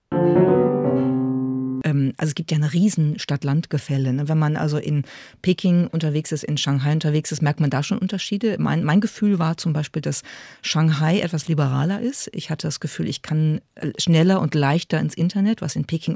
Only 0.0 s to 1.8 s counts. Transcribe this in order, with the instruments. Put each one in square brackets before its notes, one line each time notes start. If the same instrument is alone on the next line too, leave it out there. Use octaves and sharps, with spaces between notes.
[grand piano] D3 [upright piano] F3
[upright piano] F#3
[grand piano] B3
[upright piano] G3
[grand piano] C3 [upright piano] C#4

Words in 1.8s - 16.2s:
Ähm, also es gibt ja eine riesen Stadt-Land-Gefälle. Ne? Wenn man also in Peking unterwegs ist, in Shanghai unterwegs ist, merkt man da schon Unterschiede. Mein, mein Gefühl Gefühl war zum Beispiel, dass Shanghai etwas liberaler ist. Ich hatte das Gefühl, ich kann äh, schneller und leichter ins Internet, was in Peking